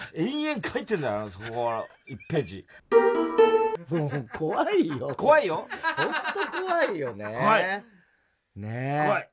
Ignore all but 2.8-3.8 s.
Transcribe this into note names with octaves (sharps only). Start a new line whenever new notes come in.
G4 A#4
E4
A4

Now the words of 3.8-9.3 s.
もう、怖いよ。怖いよ。ほんと怖いよね。怖い。ね怖い。